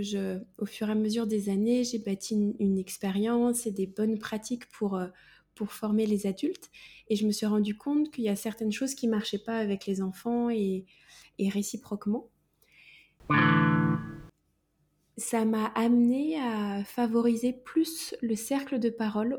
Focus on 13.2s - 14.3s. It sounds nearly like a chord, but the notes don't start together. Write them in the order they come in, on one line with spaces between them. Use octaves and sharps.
D3 A2 F3 E3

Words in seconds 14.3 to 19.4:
ça m'a amené à favoriser plus le cercle de parole